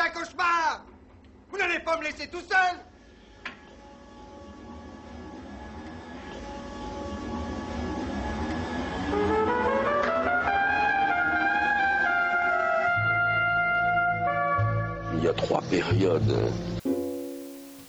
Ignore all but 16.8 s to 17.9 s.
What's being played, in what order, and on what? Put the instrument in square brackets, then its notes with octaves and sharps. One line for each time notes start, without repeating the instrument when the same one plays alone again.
[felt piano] C#4 F4 B4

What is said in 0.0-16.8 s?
un cauchemar Vous n'allez pas me laisser tout seul Il y a trois périodes.